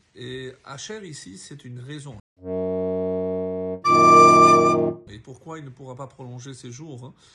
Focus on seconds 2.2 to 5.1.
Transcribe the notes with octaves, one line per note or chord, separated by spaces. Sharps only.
F#2
F#2 A#2 D#3 D6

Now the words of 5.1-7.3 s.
Et pourquoi il ne pourra pas prolonger ses jours?